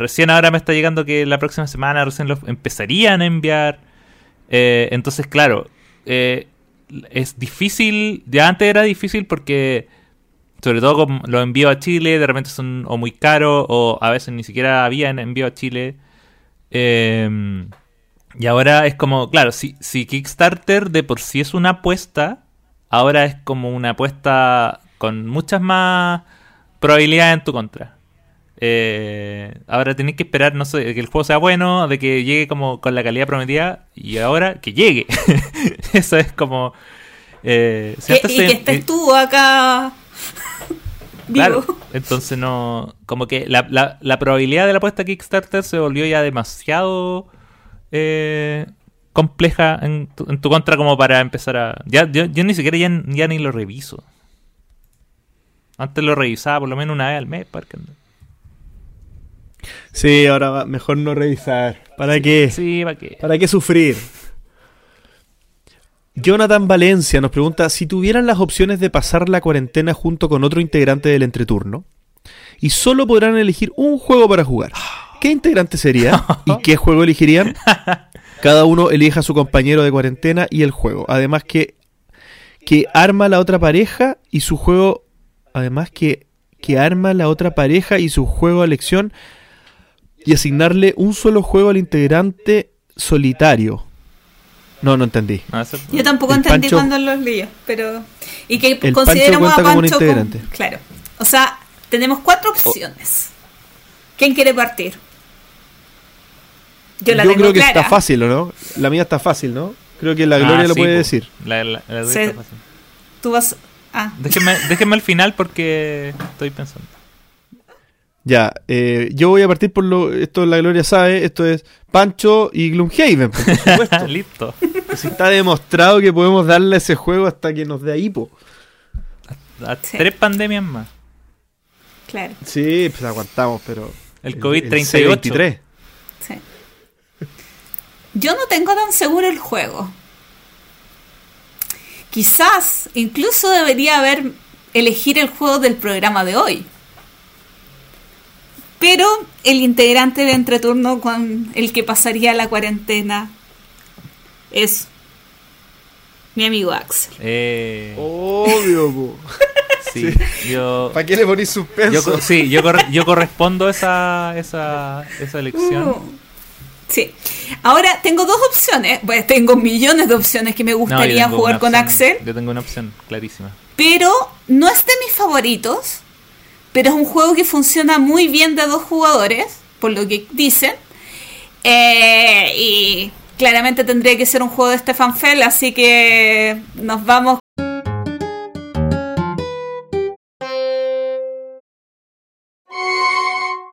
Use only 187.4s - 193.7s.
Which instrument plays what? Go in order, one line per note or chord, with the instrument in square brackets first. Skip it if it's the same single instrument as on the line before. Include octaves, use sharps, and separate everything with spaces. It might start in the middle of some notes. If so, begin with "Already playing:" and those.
[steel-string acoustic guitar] C#4
G#2
D4
G#4
D4
D#2
C#4
F3
B4
G4
[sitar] C4
[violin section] F#4 C6 C#6 C#7